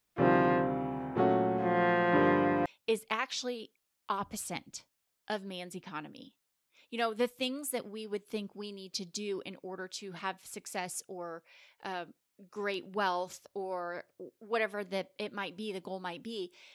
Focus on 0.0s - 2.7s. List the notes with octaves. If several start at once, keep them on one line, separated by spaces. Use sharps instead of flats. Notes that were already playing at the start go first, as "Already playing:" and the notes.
D2 C3 D#3 F3 G3 C4
A#2 F#3 A3 C#4 F#4
F3
G2 D3 G3 A#3